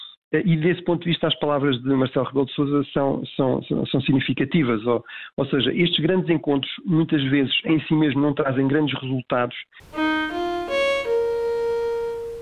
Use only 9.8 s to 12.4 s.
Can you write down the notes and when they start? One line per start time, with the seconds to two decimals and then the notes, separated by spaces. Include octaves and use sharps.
9.94 D#4
10.31 F4
10.70 C#5
11.07 A#4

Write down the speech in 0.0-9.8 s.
E desse ponto de vista as palavras de Marcelo Rebelo de Sousa são, são, são, significativas, ou, ou seja, estes grandes encontros muitas vezes em si mesmo não trazem grandes resultados,